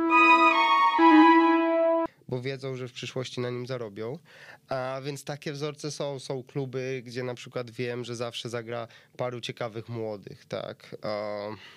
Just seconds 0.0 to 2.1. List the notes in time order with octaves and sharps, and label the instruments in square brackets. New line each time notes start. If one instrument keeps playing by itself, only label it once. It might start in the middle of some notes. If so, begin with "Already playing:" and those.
Already playing: [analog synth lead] E4
[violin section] B5 D#6
A#5 C#6
[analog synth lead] E4 [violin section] G#5 B5
[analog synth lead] D#4
E4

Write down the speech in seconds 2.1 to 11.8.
bo wiedzą, że w przyszłości na nim zarobią. A więc takie wzorce są. Są kluby, gdzie na przykład wiem, że zawsze zagra paru ciekawych młodych, tak